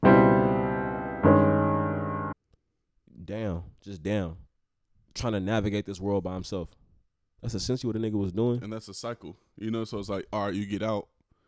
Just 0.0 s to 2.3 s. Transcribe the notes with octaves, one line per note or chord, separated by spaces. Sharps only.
C#2 B2 G3 C4 E4
G2 D#3 G#3 C#4